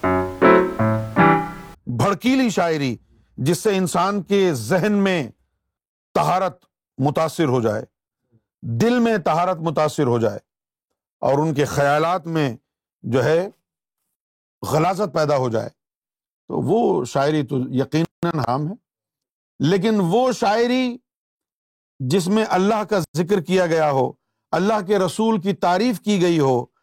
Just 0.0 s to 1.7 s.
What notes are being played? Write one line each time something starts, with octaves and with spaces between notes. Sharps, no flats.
F#2
F#3 A3 C4 E4
A2
E3 G3 D4